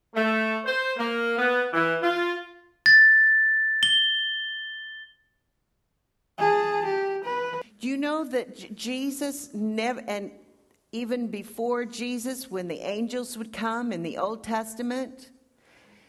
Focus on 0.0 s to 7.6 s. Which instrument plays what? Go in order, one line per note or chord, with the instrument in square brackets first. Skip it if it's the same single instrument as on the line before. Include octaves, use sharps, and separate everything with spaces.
[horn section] A3
C5
A#3
B3
E3
F4
[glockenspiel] A6
G7
[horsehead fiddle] G#4 A5
G4
B4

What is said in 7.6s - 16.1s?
Do you know that Jesus never, and even before Jesus, when the angels would come in the Old Testament,